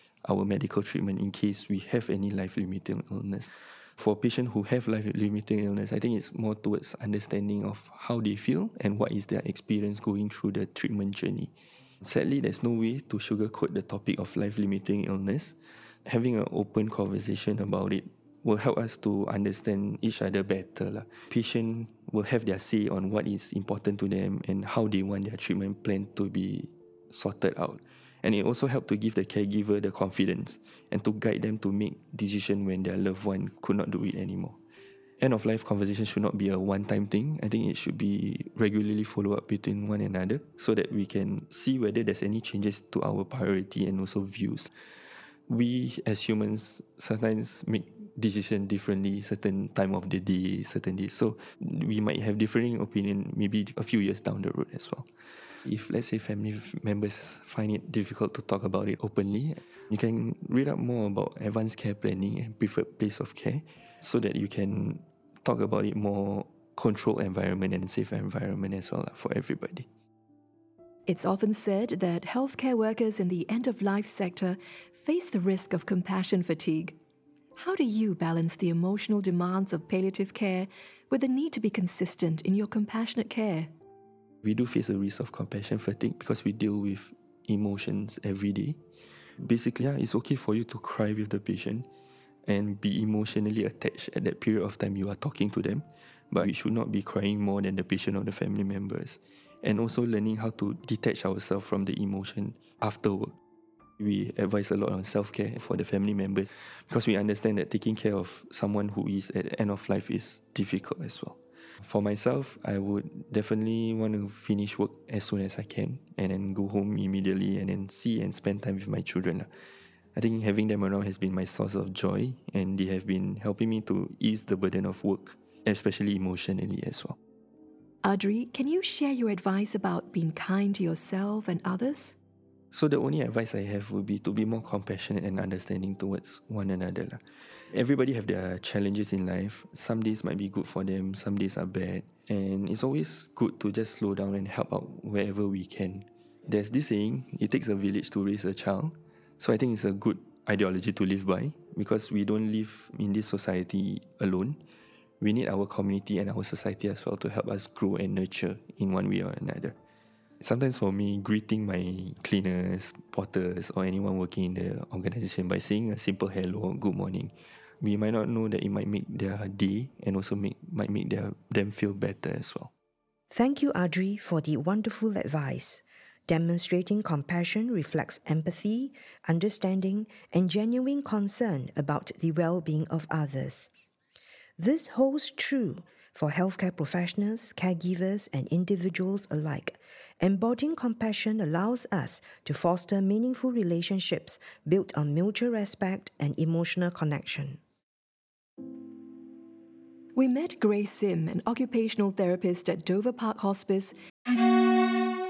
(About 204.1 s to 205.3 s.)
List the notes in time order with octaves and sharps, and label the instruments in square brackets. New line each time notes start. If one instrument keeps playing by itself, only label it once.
[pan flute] B3
[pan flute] A#3 [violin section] F#4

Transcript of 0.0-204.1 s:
our medical treatment in case we have any life limiting illness. For patients who have life limiting illness, I think it's more towards understanding of how they feel and what is their experience going through the treatment journey. Sadly, there's no way to sugarcoat the topic of life limiting illness. Having an open conversation about it will help us to understand each other better. Lah. Patient will have their say on what is important to them and how they want their treatment plan to be sorted out. And it also helped to give the caregiver the confidence and to guide them to make decision when their loved one could not do it anymore. End of life conversation should not be a one time thing. I think it should be regularly follow up between one another so that we can see whether there's any changes to our priority and also views. We as humans sometimes make decision differently certain time of the day certain days so we might have differing opinion maybe a few years down the road as well if let's say family members find it difficult to talk about it openly you can read up more about advanced care planning and preferred place of care so that you can talk about it more controlled environment and safe environment as well for everybody it's often said that healthcare workers in the end of life sector face the risk of compassion fatigue how do you balance the emotional demands of palliative care with the need to be consistent in your compassionate care? We do face a risk of compassion fatigue because we deal with emotions every day. Basically, it's okay for you to cry with the patient and be emotionally attached at that period of time you are talking to them, but we should not be crying more than the patient or the family members. And also learning how to detach ourselves from the emotion afterward. We advise a lot on self care for the family members because we understand that taking care of someone who is at the end of life is difficult as well. For myself, I would definitely want to finish work as soon as I can and then go home immediately and then see and spend time with my children. I think having them around has been my source of joy and they have been helping me to ease the burden of work, especially emotionally as well. Adri, can you share your advice about being kind to yourself and others? So the only advice I have would be to be more compassionate and understanding towards one another. Lah. Everybody have their challenges in life. Some days might be good for them, some days are bad. And it's always good to just slow down and help out wherever we can. There's this saying, it takes a village to raise a child. So I think it's a good ideology to live by because we don't live in this society alone. We need our community and our society as well to help us grow and nurture in one way or another. Sometimes for me, greeting my cleaners, porters, or anyone working in the organization by saying a simple hello, good morning, we might not know that it might make their day and also make might make their, them feel better as well. Thank you, Adri, for the wonderful advice. Demonstrating compassion reflects empathy, understanding, and genuine concern about the well being of others. This holds true for healthcare professionals, caregivers, and individuals alike. Embodying compassion allows us to foster meaningful relationships built on mutual respect and emotional connection. We met Grace Sim, an occupational therapist at Dover Park Hospice,